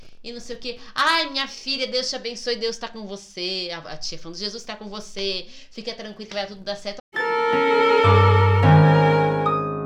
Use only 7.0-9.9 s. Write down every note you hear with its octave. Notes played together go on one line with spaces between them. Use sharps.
A4 A#4 A6
C#4
G2 D6 E7
G#1 C#4 A#4 G#5
D#6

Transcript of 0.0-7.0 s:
e não sei o que. Ai, minha filha, Deus te abençoe, Deus está com você. A, a tia falando, Jesus está com você, fica tranquilo que vai tudo dar certo.